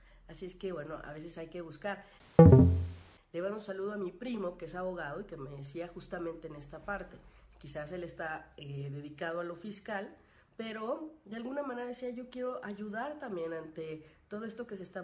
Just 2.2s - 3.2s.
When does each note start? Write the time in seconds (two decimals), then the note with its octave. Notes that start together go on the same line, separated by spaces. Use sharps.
2.39 E3
2.46 F#2
2.52 C3
2.59 F2